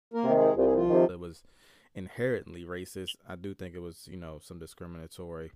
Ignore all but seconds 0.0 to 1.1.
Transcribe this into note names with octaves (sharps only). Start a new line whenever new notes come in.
A#3 A#4
C3 D#3
G#3 G#4
C2 F4
G#4
F3 F4
C3 D#3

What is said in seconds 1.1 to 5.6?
it was inherently racist. I do think it was, you know, some discriminatory